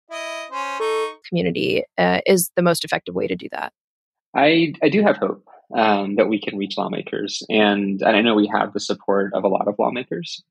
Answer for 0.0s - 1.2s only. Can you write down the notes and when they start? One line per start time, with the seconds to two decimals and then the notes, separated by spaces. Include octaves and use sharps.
0.10 E4 D#5
0.51 C#4 C5
0.80 D#4 A4 C#6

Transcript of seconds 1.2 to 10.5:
community uh, is the most effective way to do that? I I do have hope um, that we can reach lawmakers. And, and I know we have the support of a lot of lawmakers.